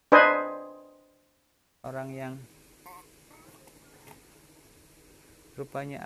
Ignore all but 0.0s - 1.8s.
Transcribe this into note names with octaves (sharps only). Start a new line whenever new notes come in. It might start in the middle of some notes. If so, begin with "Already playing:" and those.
D4 B4 C5 D#5 G#5